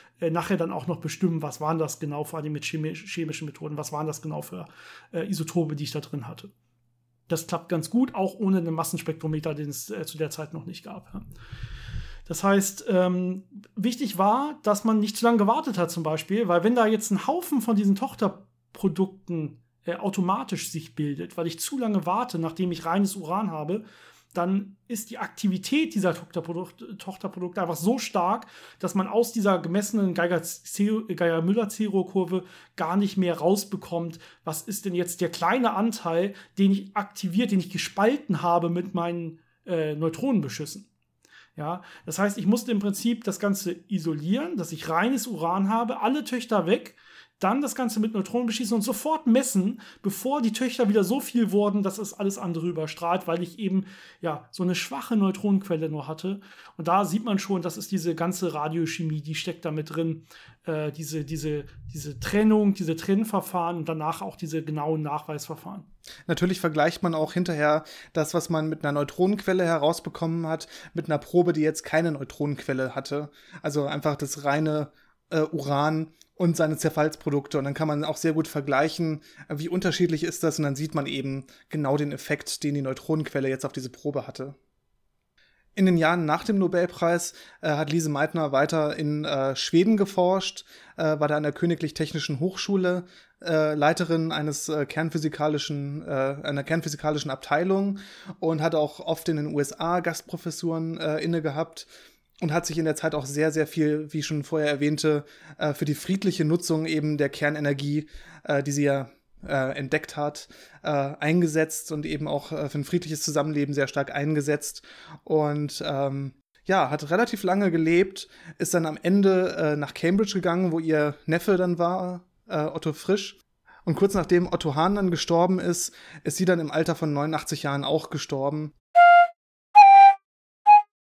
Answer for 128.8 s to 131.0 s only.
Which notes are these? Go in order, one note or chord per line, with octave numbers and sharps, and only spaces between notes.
F5
G#5
G5
G#5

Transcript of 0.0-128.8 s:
äh, nachher dann auch noch bestimmen, was waren das genau, vor allem mit chemisch, chemischen Methoden, was waren das genau für äh, Isotope, die ich da drin hatte. Das klappt ganz gut, auch ohne einen Massenspektrometer, den es äh, zu der Zeit noch nicht gab. Das heißt, ähm, wichtig war, dass man nicht zu lange gewartet hat zum Beispiel, weil wenn da jetzt ein Haufen von diesen Tochterprodukten äh, automatisch sich bildet, weil ich zu lange warte, nachdem ich reines Uran habe, dann ist die Aktivität dieser Tochterprodukte einfach so stark, dass man aus dieser gemessenen Geiger-Müller-Zero-Kurve gar nicht mehr rausbekommt, was ist denn jetzt der kleine Anteil, den ich aktiviert, den ich gespalten habe mit meinen äh, Neutronenbeschüssen. Ja, das heißt, ich musste im Prinzip das Ganze isolieren, dass ich reines Uran habe, alle Töchter weg dann das Ganze mit Neutronen beschießen und sofort messen, bevor die Töchter wieder so viel wurden, dass es alles andere überstrahlt, weil ich eben ja so eine schwache Neutronenquelle nur hatte. Und da sieht man schon, das ist diese ganze Radiochemie, die steckt da mit drin, äh, diese diese diese Trennung, diese Trennverfahren und danach auch diese genauen Nachweisverfahren. Natürlich vergleicht man auch hinterher das, was man mit einer Neutronenquelle herausbekommen hat, mit einer Probe, die jetzt keine Neutronenquelle hatte. Also einfach das reine äh, Uran und seine Zerfallsprodukte. Und dann kann man auch sehr gut vergleichen, wie unterschiedlich ist das. Und dann sieht man eben genau den Effekt, den die Neutronenquelle jetzt auf diese Probe hatte. In den Jahren nach dem Nobelpreis äh, hat Lise Meitner weiter in äh, Schweden geforscht, äh, war da an der Königlich Technischen Hochschule äh, Leiterin eines äh, kernphysikalischen, äh, einer kernphysikalischen Abteilung und hat auch oft in den USA Gastprofessuren inne gehabt und hat sich in der Zeit auch sehr, sehr viel, wie schon vorher erwähnte, äh, für die friedliche Nutzung eben der Kernenergie, äh, die sie ja äh, entdeckt hat, äh, eingesetzt und eben auch äh, für ein friedliches Zusammenleben sehr stark eingesetzt. Und ähm, ja, hat relativ lange gelebt, ist dann am Ende äh, nach Cambridge gegangen, wo ihr Neffe dann war, äh, Otto Frisch. Und kurz nachdem Otto Hahn dann gestorben ist, ist sie dann im Alter von 89 Jahren auch gestorben.